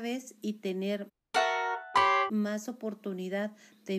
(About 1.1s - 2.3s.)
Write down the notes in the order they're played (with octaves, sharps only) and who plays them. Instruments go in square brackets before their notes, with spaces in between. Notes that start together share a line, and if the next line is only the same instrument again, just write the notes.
[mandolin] F#4 A#4 [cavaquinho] E5 F#5 A5
[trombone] G4 [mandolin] C#5 C6 [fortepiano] B5